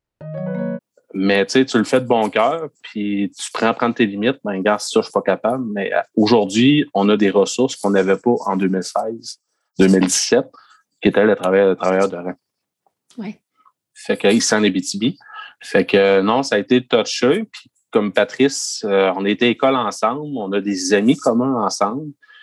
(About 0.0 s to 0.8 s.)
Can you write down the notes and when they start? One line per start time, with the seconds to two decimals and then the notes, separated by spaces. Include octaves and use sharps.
0.21 D#3 D#5
0.34 F#3 C#5
0.46 B4
0.55 A#3 C#5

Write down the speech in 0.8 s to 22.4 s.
mais tu sais, tu le fais de bon cœur, puis tu prends prendre tes limites. Ben, gars, ça, je suis pas capable. Mais euh, aujourd'hui, on a des ressources qu'on n'avait pas en 2016, 2017, qui étaient le travail, le travailleur de rang. Ouais. Fait qu'ici en Abitibi. Fait que non, ça a été touché. Puis comme Patrice, euh, on a été école ensemble, on a des amis communs ensemble.